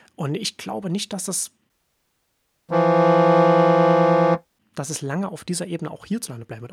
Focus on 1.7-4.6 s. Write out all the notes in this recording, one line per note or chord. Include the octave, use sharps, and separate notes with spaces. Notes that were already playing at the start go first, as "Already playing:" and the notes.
E3 F3